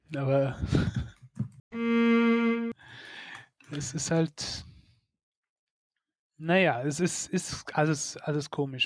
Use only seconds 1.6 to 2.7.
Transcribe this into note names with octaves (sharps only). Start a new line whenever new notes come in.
A#3